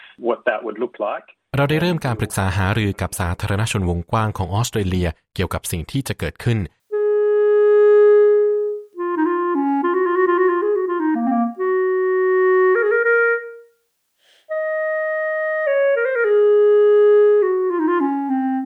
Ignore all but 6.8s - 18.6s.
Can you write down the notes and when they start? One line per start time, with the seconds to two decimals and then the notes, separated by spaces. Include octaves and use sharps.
6.93 G#4
8.97 F4
9.16 D#4
9.26 F4
9.55 C#4
9.84 F4
9.94 F#4
10.06 F4
10.16 F#4
10.27 F4
10.38 F#4
10.49 F4
10.62 G#4
10.75 F#4
10.88 F4
11.00 D#4
11.15 A#3
11.26 C4
11.29 A#3
11.59 F#4
12.75 A#4
12.83 G#4
12.91 A#4
13.04 A#4
14.51 D#5
15.67 C#5
15.96 A#4
16.06 C5
16.16 A#4
16.24 G#4
17.42 F#4
17.70 F4
17.80 D#4
17.88 F4
18.00 C#4
18.29 C4